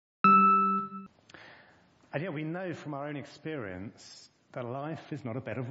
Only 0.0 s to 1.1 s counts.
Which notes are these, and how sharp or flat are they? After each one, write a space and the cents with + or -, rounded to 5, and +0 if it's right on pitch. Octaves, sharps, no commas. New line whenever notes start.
G3 +0 E6 -5